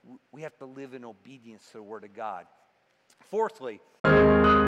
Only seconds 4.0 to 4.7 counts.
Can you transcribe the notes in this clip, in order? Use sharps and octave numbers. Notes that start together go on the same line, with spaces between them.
D#2 D#3 G#3 C4 F6 G#6
D#6 F#6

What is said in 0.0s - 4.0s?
we have to live in obedience to the Word of God. Fourthly,